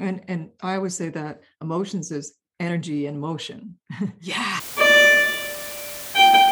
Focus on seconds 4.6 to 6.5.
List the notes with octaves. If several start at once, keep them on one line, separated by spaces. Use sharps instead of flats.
D5
G5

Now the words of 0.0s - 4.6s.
And and I always say that emotions is energy and motion. Yes.